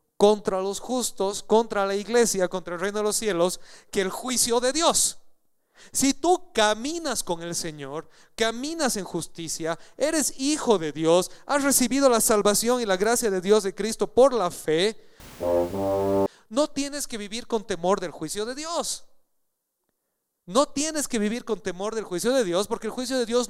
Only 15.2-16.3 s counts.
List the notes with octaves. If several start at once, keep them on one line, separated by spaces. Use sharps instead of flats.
F2
G2